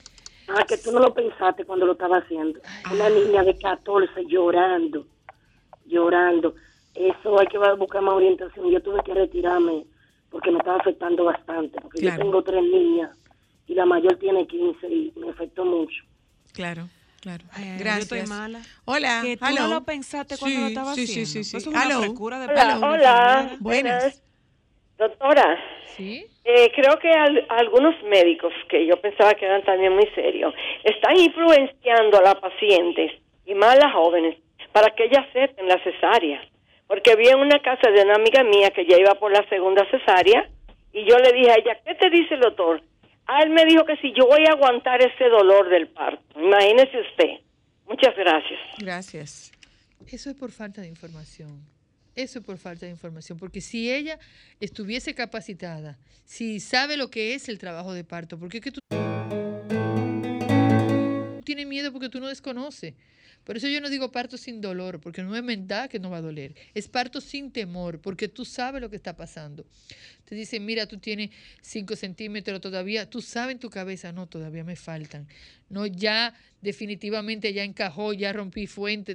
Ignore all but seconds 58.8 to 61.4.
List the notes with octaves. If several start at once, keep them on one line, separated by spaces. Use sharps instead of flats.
A2 E3 G#3
G#3
A2 E3 A3
B3
B3
B3
A2 E3 C#4
A3
B3
C#4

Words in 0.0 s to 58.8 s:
Ah, que tú no lo pensaste cuando lo estaba haciendo. Una niña de 14 llorando, llorando. Eso hay que buscar más orientación. Yo tuve que retirarme porque me estaba afectando bastante. Porque Claro. yo tengo tres niñas y la mayor tiene 15 y me afectó mucho. Claro, claro. Ay, yo Gracias. estoy mala. Hola. Que tú hello. no lo pensaste cuando Sí, lo estabas sí, sí, haciendo. sí, sí. Pues es una Hello. Hola, de hola. Buenas. Doctora, ¿Sí? eh, creo que al- algunos médicos, que yo pensaba que eran también muy serios, están influenciando a las pacientes y más a las jóvenes para que ellas acepten la cesárea. Porque vi en una casa de una amiga mía que ya iba por la segunda cesárea y yo le dije a ella, ¿qué te dice el doctor? Ah, él me dijo que si yo voy a aguantar ese dolor del parto. Imagínese usted. Muchas gracias. Gracias. Eso es por falta de información. Eso es por falta de información. Porque si ella estuviese capacitada, si sabe lo que es el trabajo de parto, porque es que tú